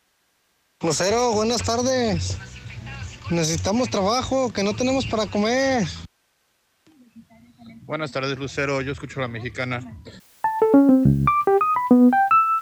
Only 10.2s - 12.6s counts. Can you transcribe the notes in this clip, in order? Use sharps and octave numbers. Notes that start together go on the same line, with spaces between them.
A5
A4
C#4
C4
C#2
D6
G4
D#6
B5
B3
G5
E6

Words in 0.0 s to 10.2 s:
Lucero, buenas tardes. Necesitamos trabajo, que no tenemos para comer. Buenas tardes, Lucero. Yo escucho a la mexicana.